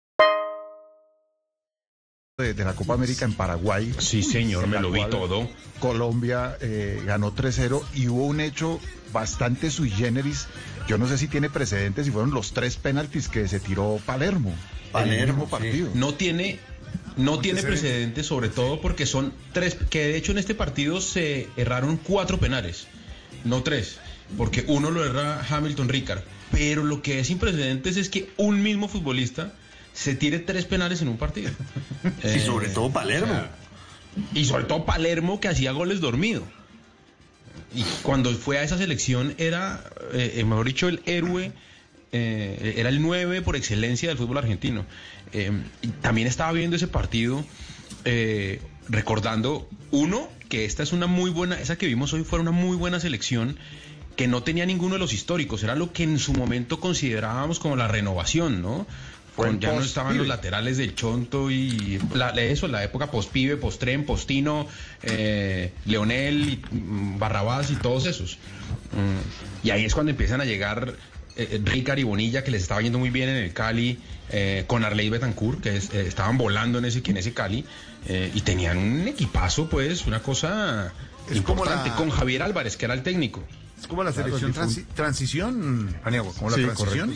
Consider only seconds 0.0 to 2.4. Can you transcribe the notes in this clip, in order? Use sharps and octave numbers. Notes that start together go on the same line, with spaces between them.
D#5 C6